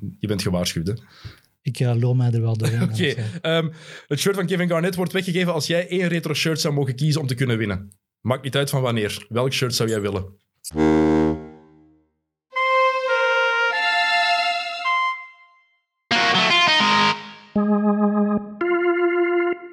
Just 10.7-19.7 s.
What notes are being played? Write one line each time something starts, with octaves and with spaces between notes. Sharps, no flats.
D#2
C5 C6
A#4
F5 A5 E6
C6
A#3 F#4
F#3 A3
F4
D#4
G#3 A#4
G#3
F4